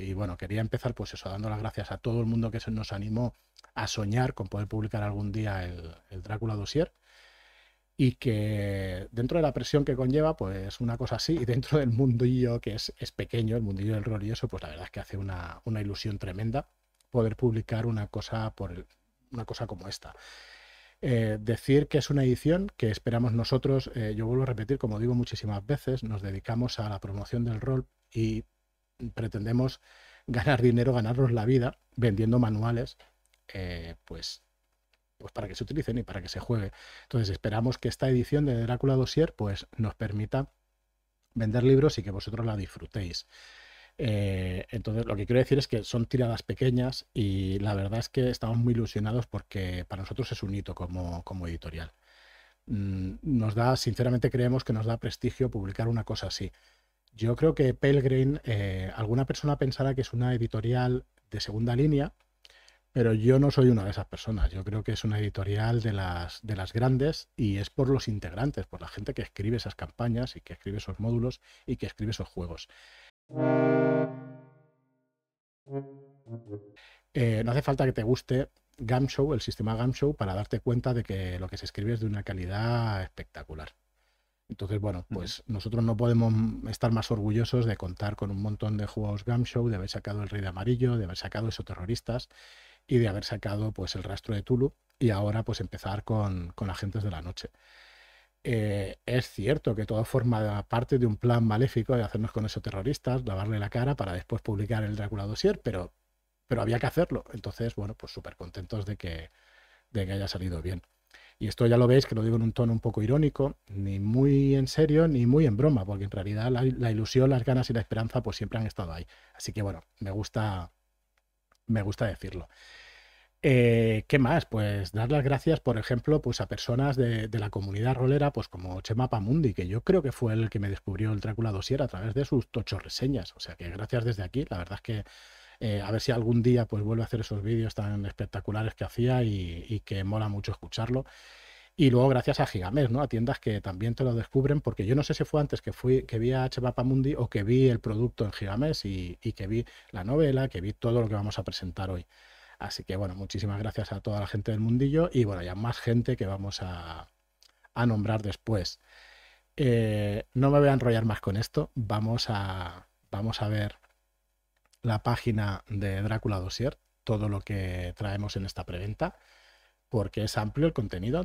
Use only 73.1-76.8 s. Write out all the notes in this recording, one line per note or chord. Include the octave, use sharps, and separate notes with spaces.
C3 D#3
C#3
A#2
G#2